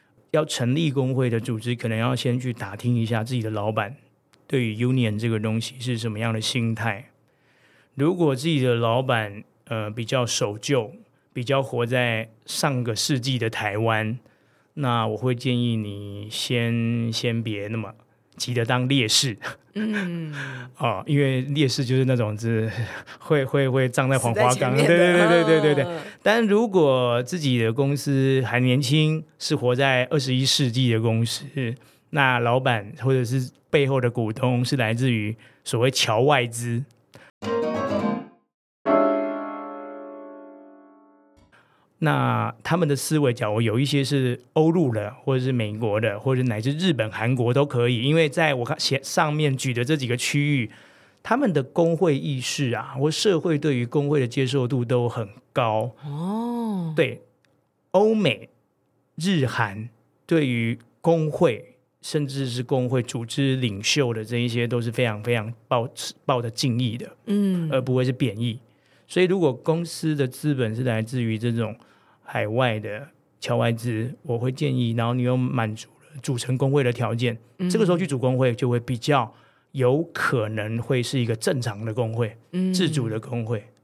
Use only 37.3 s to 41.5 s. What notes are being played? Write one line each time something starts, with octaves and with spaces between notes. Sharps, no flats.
A#3 B3 C#4 A#4 C5
F#3 A#3 D#4
C3 C5 C#5 E5 G#5
F#2 F#3 G#3 E4 D5
D3 F3 G#3 A#3 C4
G#3 C#4 D4 E4 F4 G4